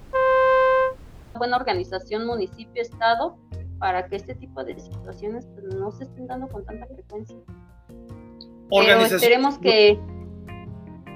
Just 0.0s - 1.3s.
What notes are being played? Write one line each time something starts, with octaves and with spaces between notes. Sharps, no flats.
C5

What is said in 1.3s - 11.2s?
buena organización municipio-estado para que este tipo de situaciones pues, no se estén dando con tanta frecuencia. Pero esperemos que.